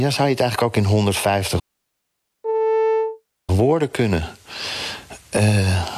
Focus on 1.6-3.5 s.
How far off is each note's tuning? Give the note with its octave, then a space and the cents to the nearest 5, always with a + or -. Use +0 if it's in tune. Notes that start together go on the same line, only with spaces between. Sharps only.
A4 +10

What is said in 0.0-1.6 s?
moment... Ja, zou je het eigenlijk ook in 150